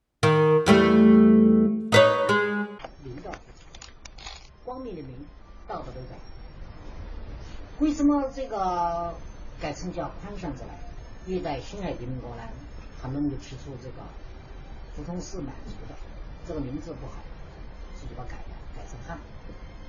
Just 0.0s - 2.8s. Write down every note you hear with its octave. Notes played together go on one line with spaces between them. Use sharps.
D#3
E2 G3 A3
D#4 B4 C#5
G#3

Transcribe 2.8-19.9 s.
明道光明的明，道德的道。为什么这个改成叫宽巷子呢？历代辛亥革命过来，他们就提出这个胡同是满族的，这个名字不好，所以就把改了，改成汉。